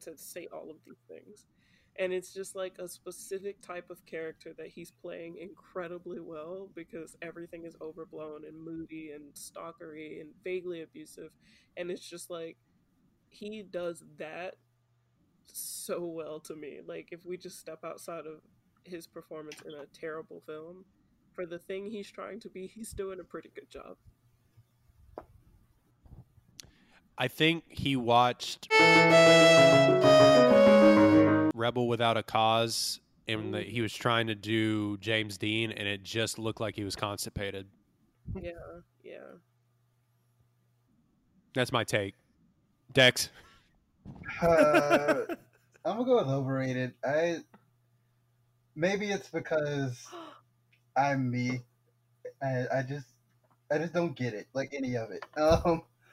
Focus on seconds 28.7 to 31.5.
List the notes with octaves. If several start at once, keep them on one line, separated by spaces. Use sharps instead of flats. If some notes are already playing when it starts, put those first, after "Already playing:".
Already playing: A4
E3
E3
E3 E5
E3
E3
C#3
C#3
F#3
C#3 D#5
C#3
B3
G#3 C#5
G#3
D#4
G#2
D#3
D#4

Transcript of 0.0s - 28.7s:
said say all of these things. And it's just like a specific type of character that he's playing incredibly well because everything is overblown and moody and stalkery and vaguely abusive. And it's just like he does that so well to me. Like if we just step outside of his performance in a terrible film for the thing he's trying to be he's doing a pretty good job. I think he watched